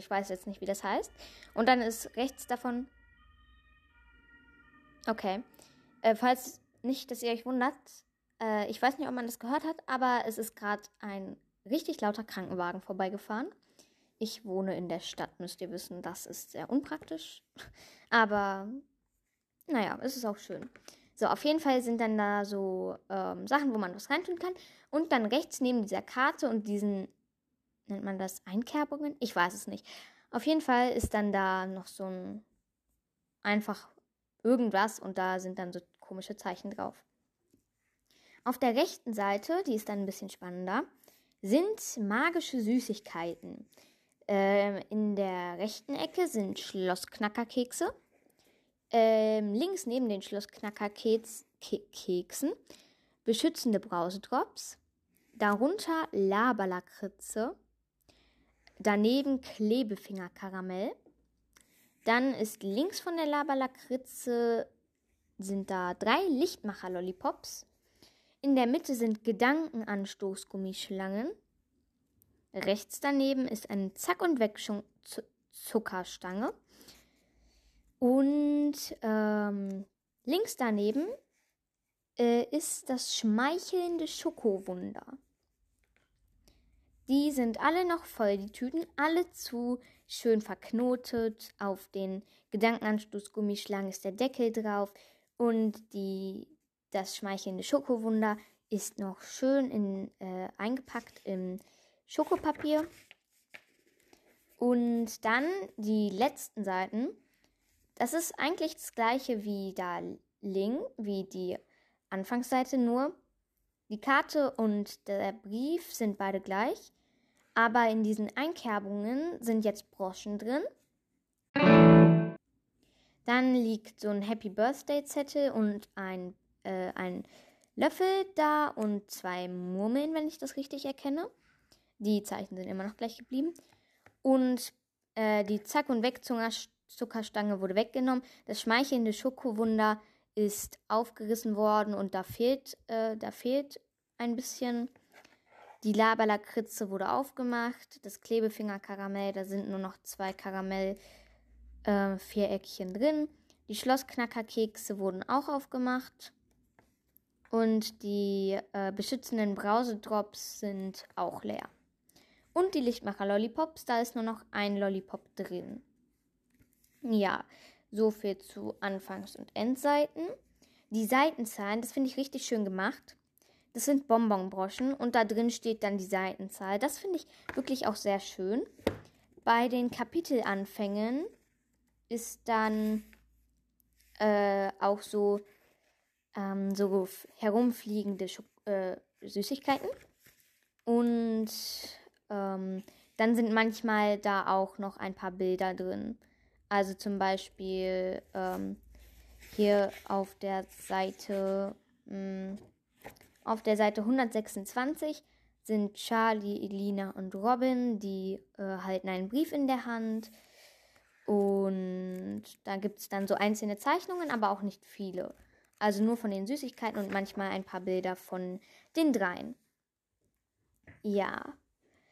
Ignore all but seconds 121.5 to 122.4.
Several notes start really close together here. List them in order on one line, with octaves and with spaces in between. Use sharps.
C#4 D4 F#3 A3 E3